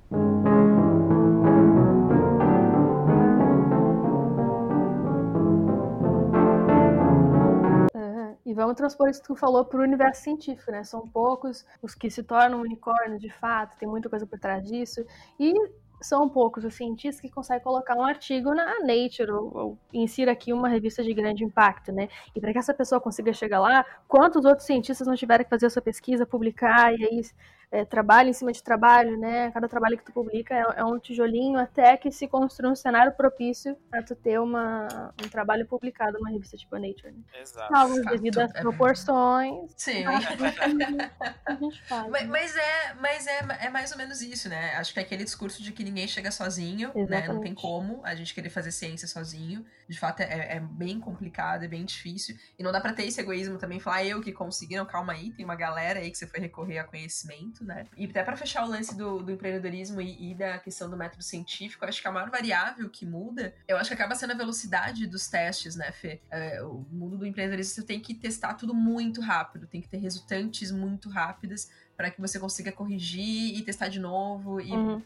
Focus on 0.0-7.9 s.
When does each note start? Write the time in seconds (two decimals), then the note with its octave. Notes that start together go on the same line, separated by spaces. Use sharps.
0.11 G2 D#3 G#3 C#4
0.44 C3 E3 G#3 C#4
0.77 G2 E3 G3
1.09 A2 E3 A3
1.42 A2 E3 G#3 C#4
1.74 C2 B2 F#3
2.08 F2 D3 F3 A#3
2.40 A2 F#3 B3 D4 G4
2.73 D3 G3 C4
3.06 D#2 D#3 G#3 B3
3.39 C#3 F#3 A3 C#4
3.71 E3 A3 C4
4.04 C#3 F3 A#3 D4
4.37 A#2 G3 A#3
4.70 D3 F#3 B3 D4 G4
5.02 A2 E3 A3 C#4
5.35 G2 E3 G#3
5.68 A#2 G3 C4
6.00 E2 C3 F3 A3
6.33 F3 A3 D4 G4
6.67 F2 C#3 E3 A3 D4
6.99 E2 C#3 F3
7.31 D#3 F#3 A3 C#4
7.64 C3 D#3 F#3